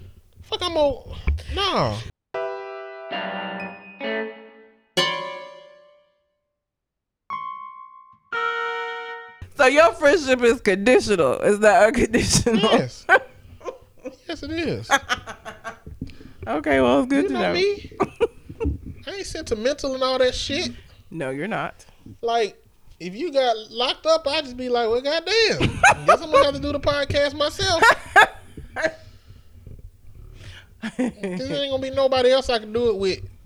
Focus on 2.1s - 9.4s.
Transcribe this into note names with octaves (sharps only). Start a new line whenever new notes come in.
G4 B4 E5
B1 G3 F5
D#7
A3 C#4
C#5 D5 B5 C6
C6 C#6
A#4 F#5 E6 F6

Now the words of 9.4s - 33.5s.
So your friendship is conditional. It's not unconditional. Yes. yes, it is. Okay, well it's good You to know know. me. I ain't sentimental and all that shit. No, you're not. Like, if you got locked up, I'd just be like, well, goddamn. Guess I'm gonna have to do the podcast myself. Cause there ain't gonna be nobody else I can do it with